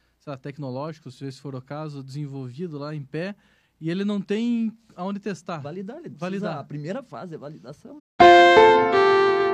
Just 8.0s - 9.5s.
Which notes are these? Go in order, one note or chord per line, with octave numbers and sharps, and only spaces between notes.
F4 C5
A4
G4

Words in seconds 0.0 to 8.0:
sei lá, tecnológico, se esse for o caso, desenvolvido lá em pé, e ele não tem aonde testar. Validar, ele Validar. A primeira fase é validação.